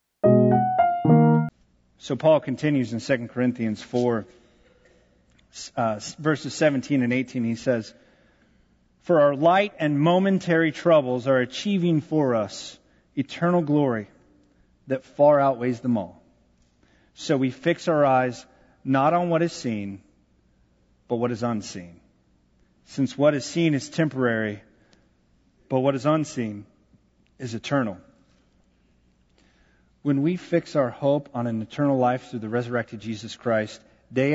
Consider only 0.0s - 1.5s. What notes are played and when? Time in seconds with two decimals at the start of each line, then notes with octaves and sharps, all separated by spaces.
0.24 B2 G#3 D#5
0.51 F#5
0.79 F5
1.05 D#3 A#3